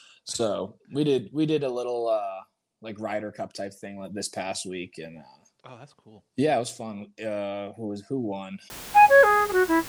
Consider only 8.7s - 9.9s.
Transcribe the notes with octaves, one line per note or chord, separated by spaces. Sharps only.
G#5
C#5
G#4
G#4
F#4
E4